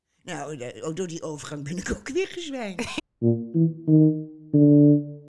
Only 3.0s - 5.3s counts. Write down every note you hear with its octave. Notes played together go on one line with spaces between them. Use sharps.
A#2
E3
D#3
D3